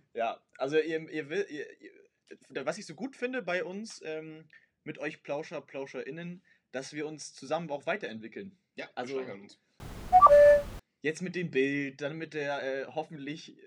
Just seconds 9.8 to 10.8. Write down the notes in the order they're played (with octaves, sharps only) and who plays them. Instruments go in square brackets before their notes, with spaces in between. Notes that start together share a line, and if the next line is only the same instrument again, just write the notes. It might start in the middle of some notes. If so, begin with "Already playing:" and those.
[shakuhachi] F#5
D6
D5